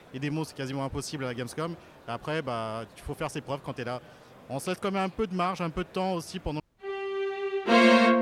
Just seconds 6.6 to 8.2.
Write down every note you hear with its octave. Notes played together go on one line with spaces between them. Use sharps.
G4
A3 A#3 F4 C5 C#5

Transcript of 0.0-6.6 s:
démo, c'est quasiment impossible à la Gamescom. Après, bah, il faut faire ses preuves quand tu es là. On se laisse quand même un peu de marge, un peu de temps aussi pendant